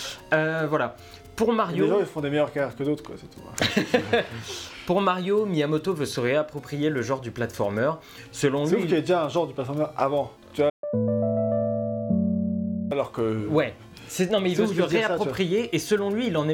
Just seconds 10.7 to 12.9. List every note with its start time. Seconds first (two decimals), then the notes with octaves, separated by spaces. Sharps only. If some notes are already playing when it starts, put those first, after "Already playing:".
10.83 D5
10.93 A2 A3 B4
11.08 D5
11.22 E5
11.37 E5
11.52 D5
12.09 F#2 F#3 A3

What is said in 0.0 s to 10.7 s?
Euh, voilà. Pour Les gens, Mario, ils font des meilleures carrières que d'autres, quoi, c'est tout. pour Mario, Miyamoto veut se réapproprier le genre du platformer. Selon C'est lui, ouf qu'il y ait déjà un genre du platformer avant, tu vois,